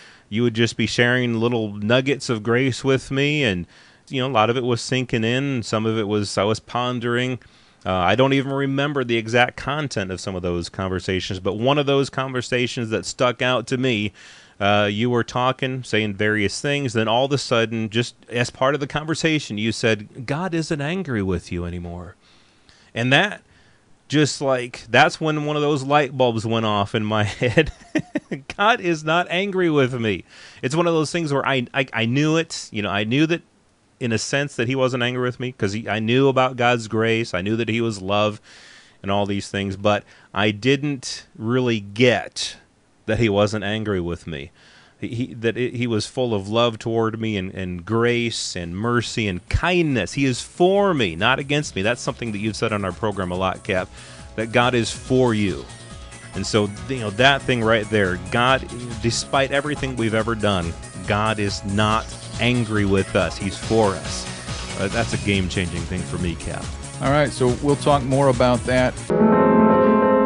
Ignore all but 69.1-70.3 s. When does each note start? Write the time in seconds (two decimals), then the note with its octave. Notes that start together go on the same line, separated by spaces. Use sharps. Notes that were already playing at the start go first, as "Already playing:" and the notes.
Already playing: E3 F#3 G#3
69.20 A3
69.32 C4
69.45 A3
69.58 A3
69.70 C4
69.78 G#3
69.86 A3
70.02 C4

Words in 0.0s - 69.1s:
You would just be sharing little nuggets of grace with me, and you know, a lot of it was sinking in. Some of it was I was pondering. Uh, I don't even remember the exact content of some of those conversations, but one of those conversations that stuck out to me, uh, you were talking, saying various things. Then all of a sudden, just as part of the conversation, you said, God isn't angry with you anymore. And that just like that's when one of those light bulbs went off in my head. God is not angry with me. It's one of those things where I, I, I knew it. You know, I knew that in a sense that he wasn't angry with me because I knew about God's grace. I knew that he was love and all these things, but I didn't really get that he wasn't angry with me. He, that he was full of love toward me and, and grace and mercy and kindness. He is for me, not against me. That's something that you've said on our program a lot, Cap, that God is for you. And so, you know, that thing right there, God, despite everything we've ever done, God is not angry with us. He's for us. Uh, that's a game changing thing for me, Cap. All right, so we'll talk more about that